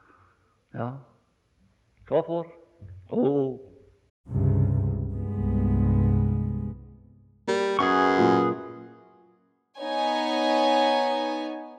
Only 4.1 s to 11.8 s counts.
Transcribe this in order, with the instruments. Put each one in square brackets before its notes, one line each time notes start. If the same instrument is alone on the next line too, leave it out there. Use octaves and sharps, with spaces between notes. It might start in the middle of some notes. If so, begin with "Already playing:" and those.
[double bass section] C#2 G2 C3
C2 G2 G#3 B3
[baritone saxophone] G3 [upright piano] A#3
[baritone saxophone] F#2 [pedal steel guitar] G#4 B4 C#6
[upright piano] A#2 F#3 F4
[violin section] B3 D#4 C#5 G#5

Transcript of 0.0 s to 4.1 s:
Ja, hvorfor? Å,